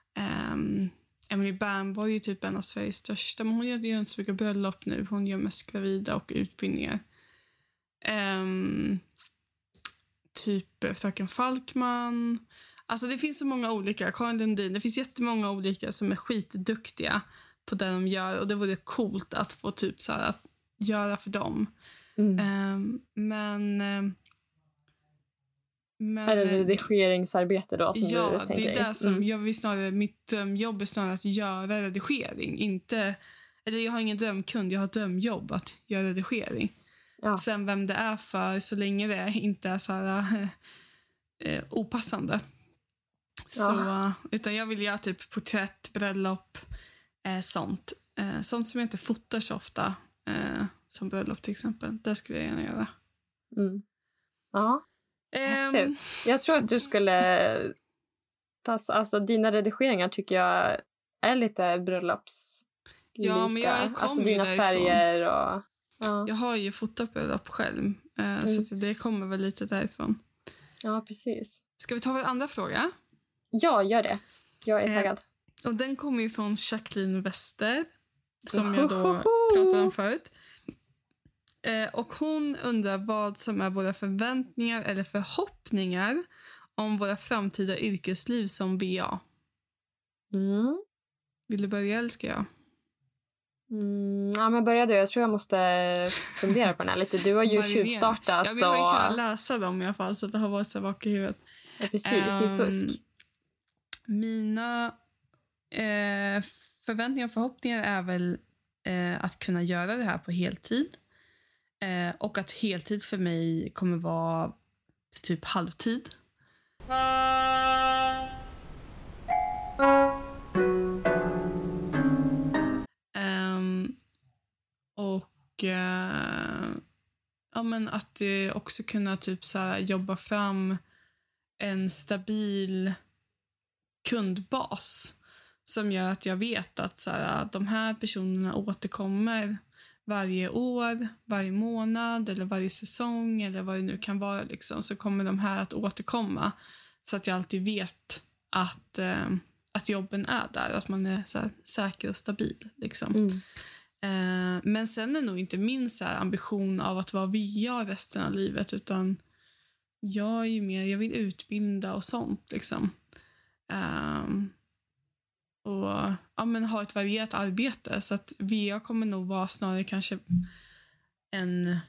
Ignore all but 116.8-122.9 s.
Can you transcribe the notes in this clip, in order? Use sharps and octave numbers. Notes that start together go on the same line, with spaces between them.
C4
F5 F#5 G#5
C#4 B5 F6
F#3 F#4 B4
E2 D3 F3 F#3 B4 E5
D3 D#3 C4 C#4
G#2 C3 D#4 D#5 A#5